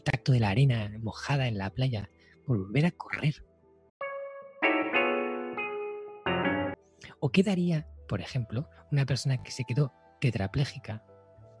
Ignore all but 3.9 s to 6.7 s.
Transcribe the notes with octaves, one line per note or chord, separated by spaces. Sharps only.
C#5
D#4 E4 F#4 G4 A4 C#5
B3 F4 G#4 A4 C#5
G#4
F2 C3 F#3 A#5
G2 C#4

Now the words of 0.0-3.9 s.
tacto de la arena mojada en la playa, por volver a correr.